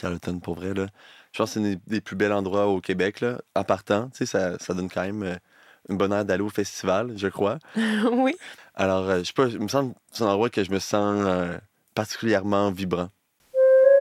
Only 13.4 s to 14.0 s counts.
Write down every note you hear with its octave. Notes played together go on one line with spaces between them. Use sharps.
C5
C#5